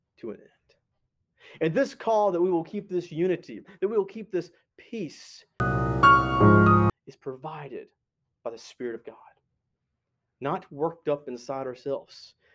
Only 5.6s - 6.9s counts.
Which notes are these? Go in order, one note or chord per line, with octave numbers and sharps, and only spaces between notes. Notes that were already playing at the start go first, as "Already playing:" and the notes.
Already playing: C2 A#2 F#3 D#6 F#6
C#6 F6
G#2 F3 G#3
D#6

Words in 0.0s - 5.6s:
to an end. And this call that we will keep this unity, that we will keep this peace,